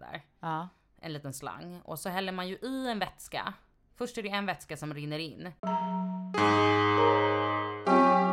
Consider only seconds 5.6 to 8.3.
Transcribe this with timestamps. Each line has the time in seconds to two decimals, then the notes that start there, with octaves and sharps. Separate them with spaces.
5.63 F#3 A#5
6.34 G#2 G#4
6.97 A#4 C#5 A#5
7.87 F#3 C4 C#4 F4 G4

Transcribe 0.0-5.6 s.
där. Ja. En liten slang och så häller man ju i en vätska. Först är det en vätska som rinner in